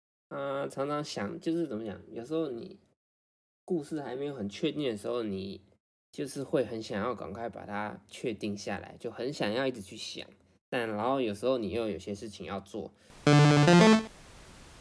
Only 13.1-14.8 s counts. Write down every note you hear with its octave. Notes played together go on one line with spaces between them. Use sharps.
D3
F3
A3